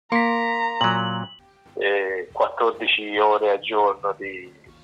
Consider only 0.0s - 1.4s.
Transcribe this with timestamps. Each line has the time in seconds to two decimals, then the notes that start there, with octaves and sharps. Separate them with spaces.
0.12 A#3 A#5 C6 B6
0.81 A#2 F#3 F#7